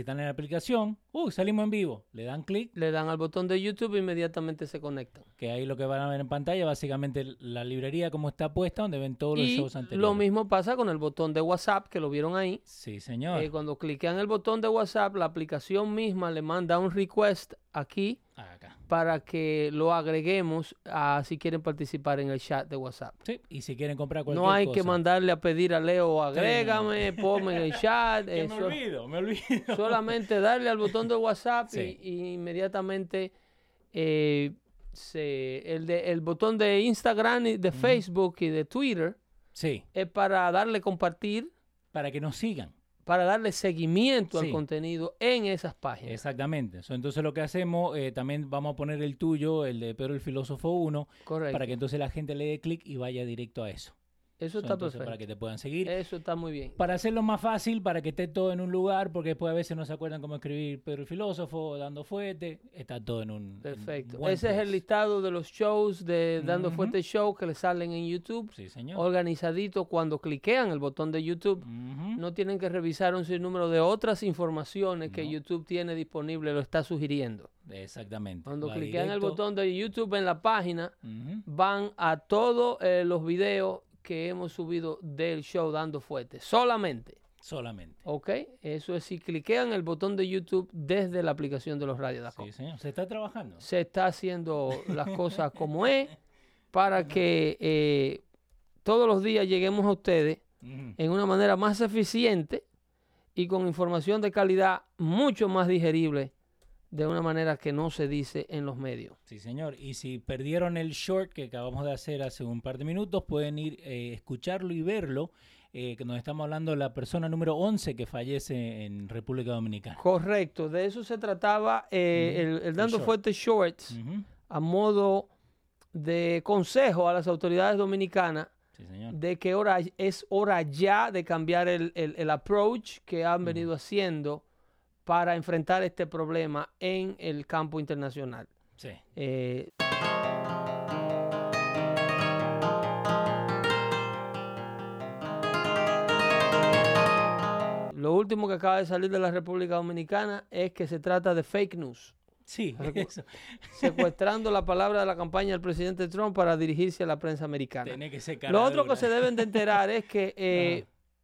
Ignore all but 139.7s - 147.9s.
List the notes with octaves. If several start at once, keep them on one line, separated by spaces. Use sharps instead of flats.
C3 C#5
C5
F3 G#3 C#5
C3
F3 G#3
C3
D#3 G#3
C3
D#3 G#3
C3 D#5
D#3 G3
C3 C#5
D#5
D#3 G3 C#5
A#2
F3 G#3
A#2
F3 G#3
A#2
G3
A#4
A#2 C5
G3 C5
A#2
G3
A#2
G3
C3
D#3 G#3
C3 G#4
F4
D#3 G#3 F4
G4
C3 G#4
D#3 G#3 A#4
D#5
C3 C#5
C5
D#3 G#3 A#4
C5
A#2 C#5
C#5
F3 G#3 D#5
D#5
A#2
F3 G#3
C3